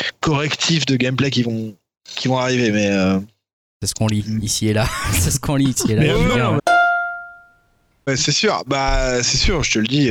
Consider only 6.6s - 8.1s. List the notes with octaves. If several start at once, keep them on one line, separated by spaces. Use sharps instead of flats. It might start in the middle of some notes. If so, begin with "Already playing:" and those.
F5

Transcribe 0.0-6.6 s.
correctifs de gameplay qui vont, qui vont arriver, mais. C'est ce qu'on lit ici et là. C'est ce qu'on lit ici et là. Mais, non, ouais.